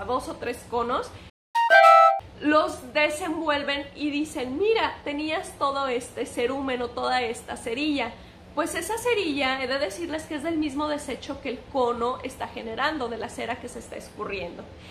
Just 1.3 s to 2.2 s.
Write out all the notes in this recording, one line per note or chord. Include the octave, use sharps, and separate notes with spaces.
A#5
E5 F5 G5 G6
E6